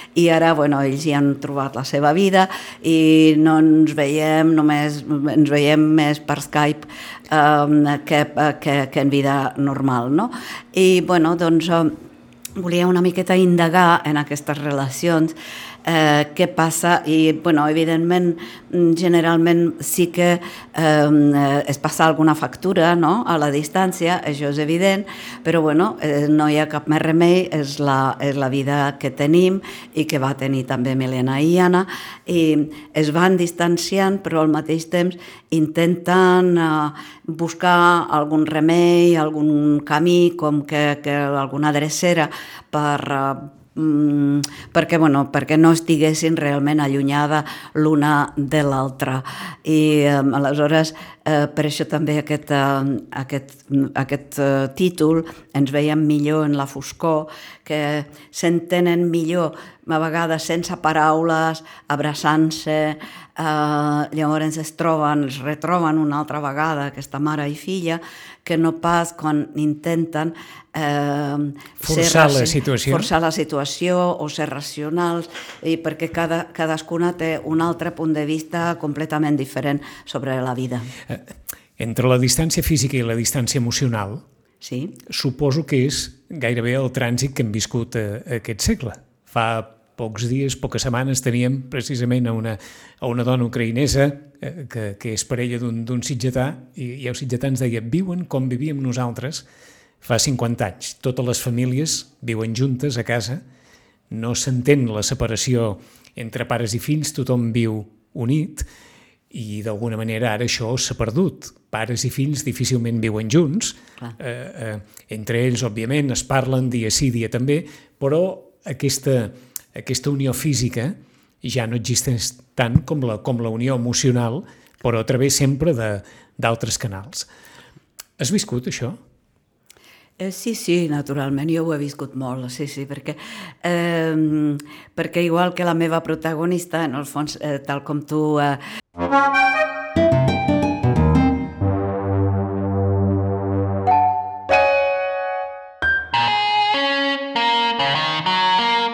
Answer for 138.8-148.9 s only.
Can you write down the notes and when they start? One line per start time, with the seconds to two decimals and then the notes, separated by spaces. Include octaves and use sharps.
138.97 F2
139.11 C#4
139.34 G5
139.55 D#5
139.96 E4
140.12 C3
140.28 G5
140.48 D4
140.62 G#5
140.83 B2
140.96 D#2
141.15 C4
141.61 G2
143.87 F#5 A5
144.49 C#5 D#5 F#5 G#5 D#7
145.82 G6
146.14 A#2
146.28 G#4
146.74 C#4
147.36 A#3
147.79 C#3
147.95 D#3
148.26 F#3
148.59 A#3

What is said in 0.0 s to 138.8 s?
i ara bueno, ells hi han trobat la seva vida i no ens veiem només, ens veiem més per Skype um, que, que, que en vida normal. No? I bueno, doncs, volia una miqueta indagar en aquestes relacions eh, què passa i, bueno, evidentment, generalment sí que eh, es passa alguna factura no? a la distància, això és evident, però bueno, eh, no hi ha cap més remei, és la, és la vida que tenim i que va tenir també Milena i Anna, i es van distanciant, però al mateix temps intenten eh, buscar algun remei, algun camí, com que, que alguna drecera per eh, mm, perquè, bueno, perquè no estiguessin realment allunyada l'una de l'altra. I eh, aleshores, eh, per això també aquest, eh, aquest, aquest eh, títol ens veiem millor en la foscor, que s'entenen millor a vegades sense paraules, abraçant-se, eh, llavors es troben, es retroben una altra vegada, aquesta mare i filla, que no pas quan intenten eh, forçar ser, la situació forçar la situació o ser racionals i perquè cada, cadascuna té un altre punt de vista completament diferent sobre la vida. Eh, entre la distància física i la distància emocional, sí. suposo que és gairebé el trànsit que hem viscut a, a aquest segle. Fa pocs dies, poques setmanes, teníem precisament a una, a una dona ucraïnesa eh, que, que és parella d'un sitgetà i, i el sitgetà ens deia viuen com vivíem nosaltres fa 50 anys. Totes les famílies viuen juntes a casa, no s'entén la separació entre pares i fills, tothom viu unit i d'alguna manera ara això s'ha perdut. Pares i fills difícilment viuen junts, eh, eh, entre ells, òbviament, es parlen dia sí, dia també, però aquesta, aquesta unió física ja no existeix tant com la, com la unió emocional, però a través sempre d'altres canals. Has viscut això? Eh, sí, sí, naturalment, jo ho he viscut molt, sí, sí, perquè, eh, perquè igual que la meva protagonista, en el fons, eh, tal com tu eh,